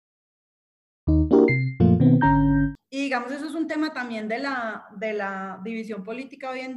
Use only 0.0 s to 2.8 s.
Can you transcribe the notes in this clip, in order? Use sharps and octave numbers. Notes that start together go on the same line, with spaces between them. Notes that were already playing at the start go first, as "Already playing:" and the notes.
D#2 D#4
A#3 D4 E4 F#4 G4 A#4
C3 C7
F#2 A#2 F3 A3 A#3 F4
B2 D#3 B3 C4
G#1 D3 C#4 A#5 G6